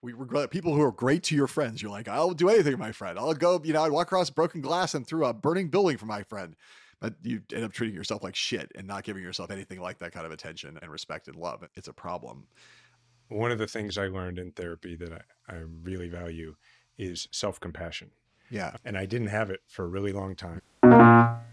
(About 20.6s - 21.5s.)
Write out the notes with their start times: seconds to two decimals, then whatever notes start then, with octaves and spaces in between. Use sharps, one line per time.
20.83 B2
20.91 A#3
20.99 A#2